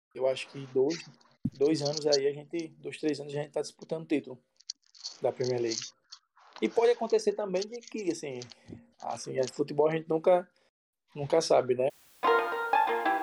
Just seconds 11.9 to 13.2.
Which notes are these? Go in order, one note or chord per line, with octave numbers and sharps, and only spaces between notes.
B3 F4 A4 A#4
F3
A#4
G#5 A5
A#3 F4
E3 E4 G4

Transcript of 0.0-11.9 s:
eu acho que dois, dois anos aí, a gente, dois, três anos, a gente tá disputando o título da Premier League. E pode acontecer também de que, assim, assim, futebol a gente nunca, nunca sabe, né?